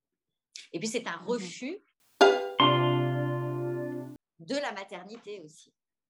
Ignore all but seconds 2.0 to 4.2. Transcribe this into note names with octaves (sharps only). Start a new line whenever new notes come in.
G4 B4 F5
C3 D4 F4 C6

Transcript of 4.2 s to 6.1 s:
de la maternité aussi.